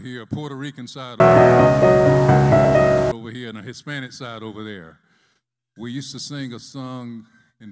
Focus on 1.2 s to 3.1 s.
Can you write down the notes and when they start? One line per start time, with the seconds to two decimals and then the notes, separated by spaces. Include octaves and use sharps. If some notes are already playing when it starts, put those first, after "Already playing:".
Already playing: E1 E2 B2 F#3 E5
1.36 B2 D#5
1.59 C#2 D#5
1.82 F#3 D#5
2.05 C#3 D#5
2.28 C#2 F#5
2.52 C#2 E5
2.65 E5
2.75 F#3 D#5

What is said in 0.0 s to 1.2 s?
here, a Puerto Rican side